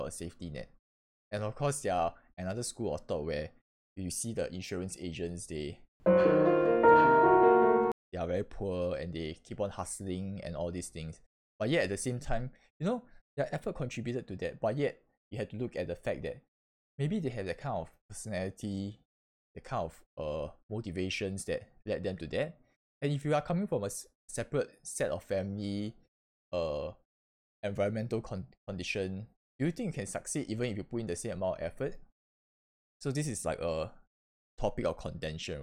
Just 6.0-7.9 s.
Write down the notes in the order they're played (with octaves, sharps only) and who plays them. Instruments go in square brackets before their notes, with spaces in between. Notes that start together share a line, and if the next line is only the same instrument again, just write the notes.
[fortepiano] F#3 [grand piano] C5
[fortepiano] D#3
F4
A#3
[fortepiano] D#3 [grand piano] A#4
[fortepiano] C3
[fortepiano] F4 [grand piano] F#4
[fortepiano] A#3
A3